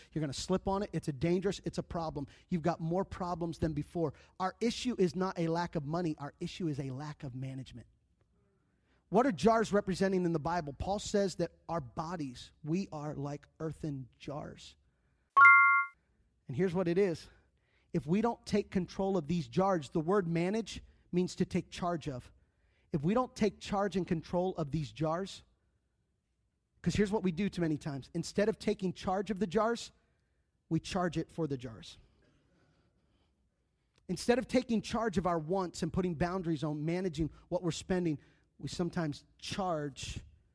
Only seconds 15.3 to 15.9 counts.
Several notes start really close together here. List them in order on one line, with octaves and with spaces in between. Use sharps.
C#6 F6 C7